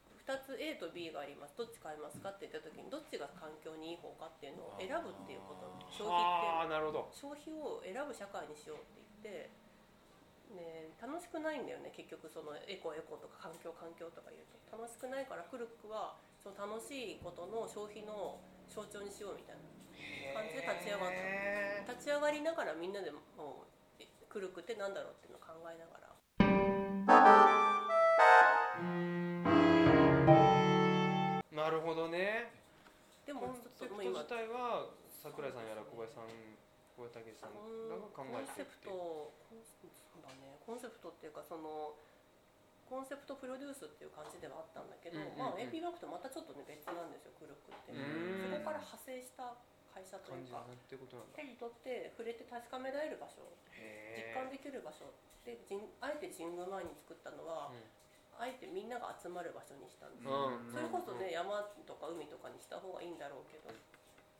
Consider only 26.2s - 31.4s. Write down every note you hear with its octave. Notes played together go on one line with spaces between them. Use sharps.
G3
B3 C4 D#4 A4 C#5
G#3 G4 A4 G5
D6
E5
A#4 C5 D#5 F#5 G#5 A5
F3
G2 F3 E4 G#4
C#2 A#4
D3 F#3 E4 A4 D#5 G5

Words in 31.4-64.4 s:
ーなるほどね。でコンもちょっとセプト自体は桜井さんやら小林さん小林武史さんらが考コンえてるってセプトだね。コンセプトっていうかそのコンセプトプロデュースっていう感じではあったんだけど、うんうんうん。まあ AP バックとまたちょっとね別なんですよクルックって。そこから派生した会社というか感じだなってことなんだ。手に取って触れて確かめられる場所実感できる場所。でじんあえて神宮前に作ったのは、あえてみんなが集まる場所にしたんです。よ、うん。それこそね山とか海とかにした方がいいんだろうけど。